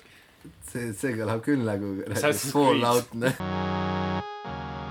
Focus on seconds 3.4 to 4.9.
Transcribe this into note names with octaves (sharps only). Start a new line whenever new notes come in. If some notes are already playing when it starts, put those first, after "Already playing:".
Already playing: F#2 D#3 F#3
G#4
D#2 C#3 F#3 A#3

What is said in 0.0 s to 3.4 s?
see, see kõlab küll nagu Fallout.